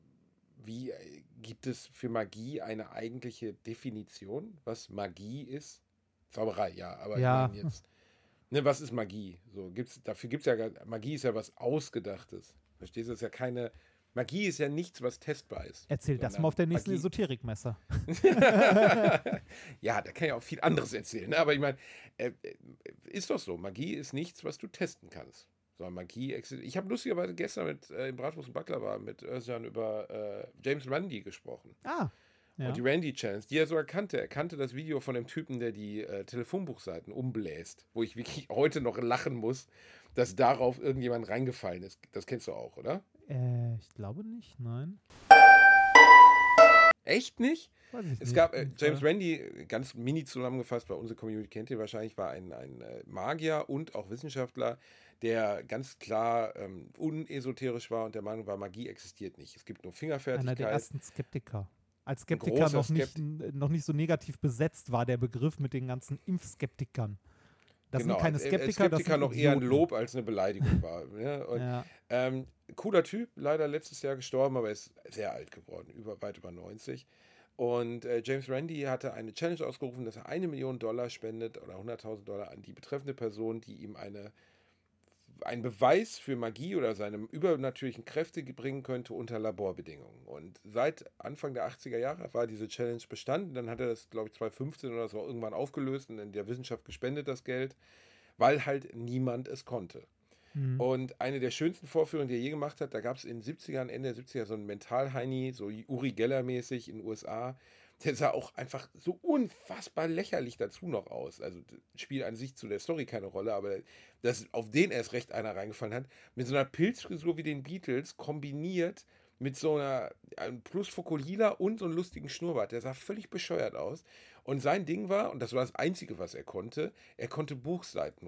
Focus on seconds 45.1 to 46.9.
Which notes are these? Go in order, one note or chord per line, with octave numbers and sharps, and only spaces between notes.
G5
B5
E5